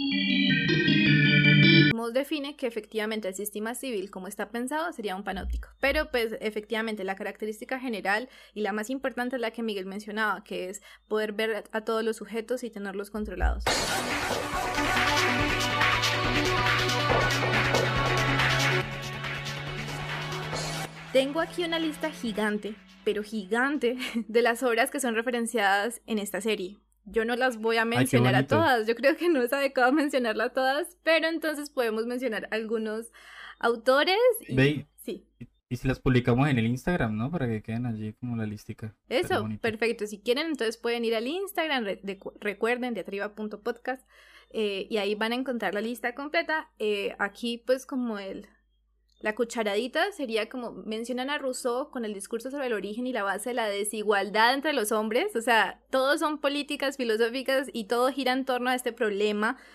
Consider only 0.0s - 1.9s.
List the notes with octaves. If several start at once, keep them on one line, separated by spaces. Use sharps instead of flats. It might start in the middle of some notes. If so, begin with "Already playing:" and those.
Already playing: C#4
G3
B3
D#3
D#3 D#4 F4
G#3 C#4 D#4
D3 D4
G3 D4
G3 D4
D3 D4 E4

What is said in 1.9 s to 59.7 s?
modos define que efectivamente el sistema civil como está pensado sería un panóptico. Pero pues efectivamente la característica general y la más importante es la que Miguel mencionaba, que es poder ver a todos los sujetos y tenerlos controlados. Tengo aquí una lista gigante, pero gigante, de las obras que son referenciadas en esta serie. Yo no las voy a mencionar Ay, a todas, yo creo que no es adecuado mencionarlas todas, pero entonces podemos mencionar algunos autores. Y... Ve, sí. Y si las publicamos en el Instagram, ¿no? Para que queden allí como la listica. Eso, perfecto. Si quieren, entonces pueden ir al Instagram, re de recuerden, de arriba.podcast, eh, y ahí van a encontrar la lista completa. Eh, aquí, pues, como el la cucharadita sería como mencionan a Rousseau con el discurso sobre el origen y la base de la desigualdad entre los hombres, o sea, todos son políticas filosóficas y todo gira en torno a este problema